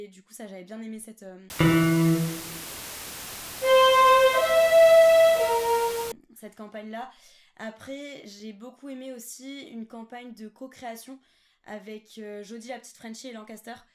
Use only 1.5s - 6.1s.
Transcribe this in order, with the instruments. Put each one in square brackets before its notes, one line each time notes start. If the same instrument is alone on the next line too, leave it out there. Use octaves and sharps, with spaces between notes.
[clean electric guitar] E3
[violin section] C5
E5
A#4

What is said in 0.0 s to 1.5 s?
Et du coup, ça, j'avais bien aimé cette,